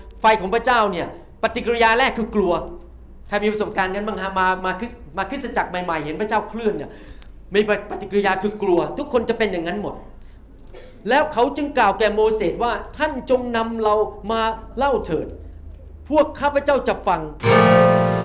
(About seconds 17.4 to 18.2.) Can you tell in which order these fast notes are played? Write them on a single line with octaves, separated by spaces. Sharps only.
A#2 G3 F3 A3